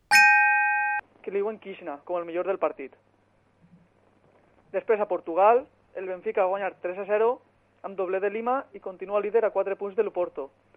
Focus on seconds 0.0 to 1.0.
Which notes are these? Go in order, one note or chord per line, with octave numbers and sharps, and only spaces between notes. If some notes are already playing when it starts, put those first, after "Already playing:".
G#5 G6 A#6 C#7 D#7